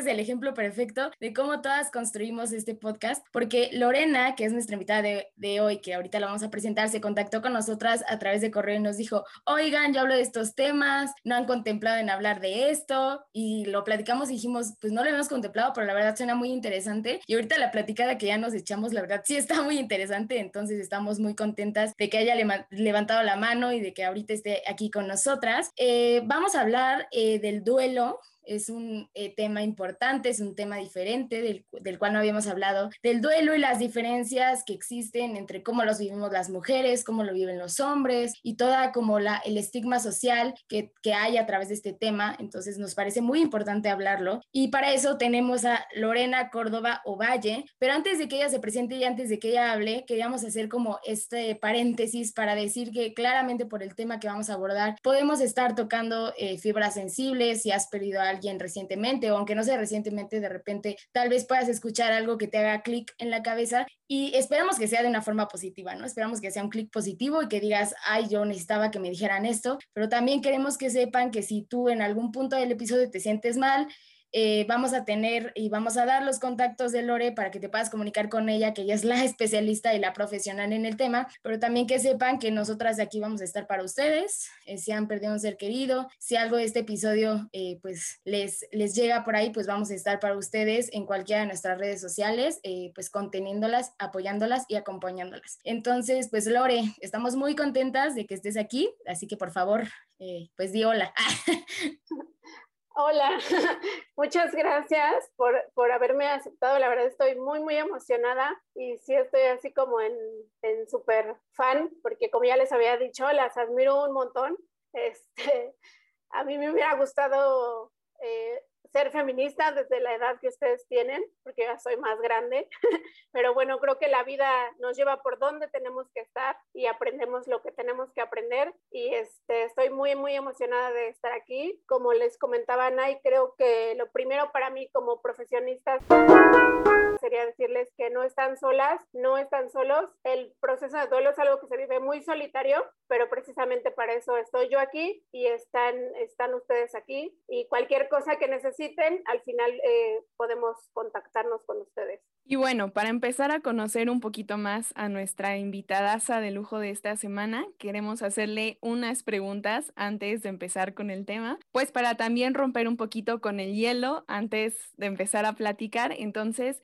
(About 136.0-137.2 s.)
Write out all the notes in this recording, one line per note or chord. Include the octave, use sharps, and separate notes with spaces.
D#4 F4 A#4 F5
D#4 E4 F#4 G#4 A4 B4
B4
G#4